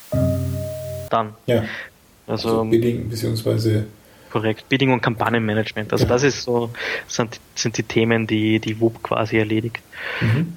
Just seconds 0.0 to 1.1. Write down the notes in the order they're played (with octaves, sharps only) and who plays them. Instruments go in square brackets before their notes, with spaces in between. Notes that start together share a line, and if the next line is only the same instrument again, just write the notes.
[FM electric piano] F#2 C3 D#5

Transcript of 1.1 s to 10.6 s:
dann? Ja. Also, also Bidding beziehungsweise Korrekt, Bidding und Kampagnenmanagement. Also ja. das ist so, sind, sind die Themen, die die WUP quasi erledigt. Mhm.